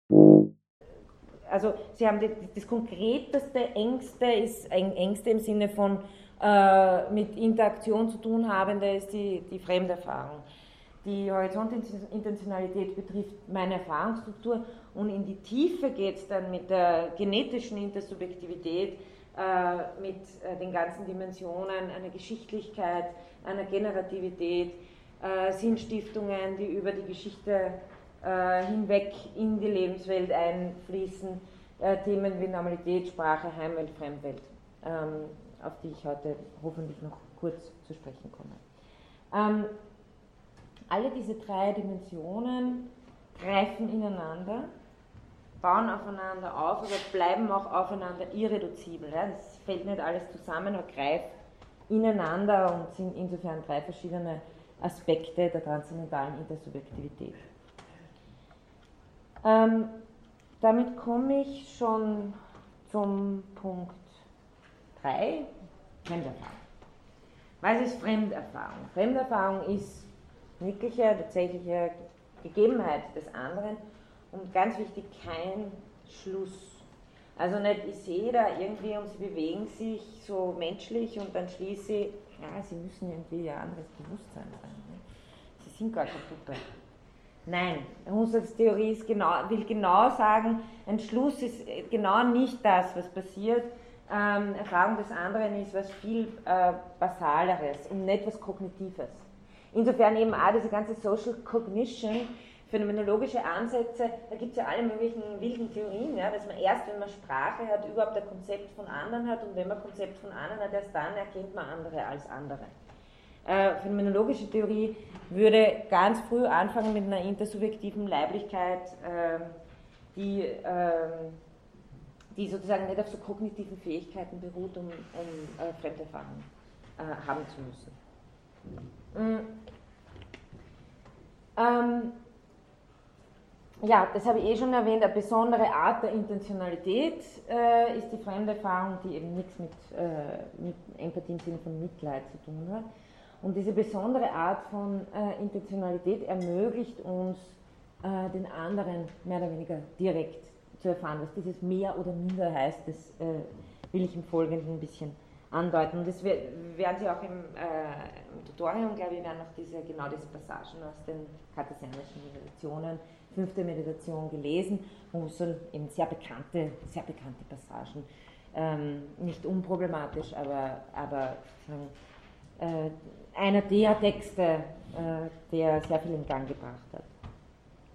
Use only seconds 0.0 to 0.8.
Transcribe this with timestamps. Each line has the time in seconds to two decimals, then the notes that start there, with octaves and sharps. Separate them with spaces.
0.09 G#1 G#2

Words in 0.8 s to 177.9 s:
also Sie haben die, das konkreteste, engste ist engste im Sinne von äh, mit Interaktion zu tun habende ist die, die Fremderfahrung. Die Horizontintentionalität betrifft meine Erfahrungsstruktur und in die Tiefe geht es dann mit der genetischen Intersubjektivität, äh, mit äh, den ganzen Dimensionen einer Geschichtlichkeit, einer Generativität, äh, Sinnstiftungen, die über die Geschichte äh, hinweg in die Lebenswelt einfließen, äh, Themen wie Normalität, Sprache, Heimwelt, Fremdwelt, ähm, auf die ich heute hoffentlich noch kurz zu sprechen komme. Ähm, alle diese drei Dimensionen greifen ineinander, bauen aufeinander auf, aber bleiben auch aufeinander irreduzibel. Ja? Das fällt nicht alles zusammen, aber greift ineinander und sind insofern drei verschiedene Aspekte der transzendentalen Intersubjektivität. Ähm, damit komme ich schon zum Punkt 3, Fremderfahrung. Was ist Fremderfahrung? Fremderfahrung ist wirkliche, tatsächliche Gegebenheit des anderen und ganz wichtig, kein Schluss. Also nicht, ich sehe da irgendwie und sie bewegen sich so menschlich und dann schließe ich, ja, sie müssen irgendwie ein anderes Bewusstsein sein. Ne? Sie sind gar keine Puppe. Nein, Husserls Theorie genau, will genau sagen, ein Schluss ist genau nicht das, was passiert. Ähm, Erfahrung des anderen ist was viel äh, Basaleres und nicht was Kognitives. Insofern eben auch diese ganze Social Cognition, phänomenologische Ansätze, da gibt es ja alle möglichen wilden Theorien, ja, dass man erst, wenn man Sprache hat, überhaupt ein Konzept von anderen hat und wenn man Konzept von anderen hat, erst dann erkennt man andere als andere. Äh, phänomenologische Theorie würde ganz früh anfangen mit einer intersubjektiven Leiblichkeit, äh, die, äh, die sozusagen nicht auf so kognitiven Fähigkeiten beruht, um, um äh, Fremderfahrung äh, haben zu müssen. Mhm. Ähm, ja, das habe ich eh schon erwähnt, eine besondere Art der Intentionalität äh, ist die Fremderfahrung, die eben nichts mit, äh, mit Empathie im Sinne von Mitleid zu tun hat. Und diese besondere Art von äh, Intentionalität ermöglicht uns, äh, den anderen mehr oder weniger direkt zu erfahren. Was dieses mehr oder minder heißt, das äh, will ich im Folgenden ein bisschen andeuten. Und das werden Sie auch im, äh, im Tutorium, glaube ich, werden noch diese, genau diese Passagen aus den kartesianischen Meditationen, fünfte Meditation gelesen, wo Husserl eben sehr bekannte, sehr bekannte Passagen, ähm, nicht unproblematisch, aber, aber äh, einer der Texte, äh, der sehr viel in Gang gebracht hat.